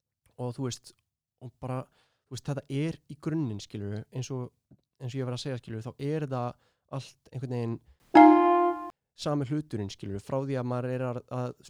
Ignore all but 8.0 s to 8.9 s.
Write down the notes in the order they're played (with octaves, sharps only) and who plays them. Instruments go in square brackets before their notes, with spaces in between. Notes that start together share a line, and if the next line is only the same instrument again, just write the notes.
[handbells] D#4 F5 [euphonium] F4 [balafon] G#5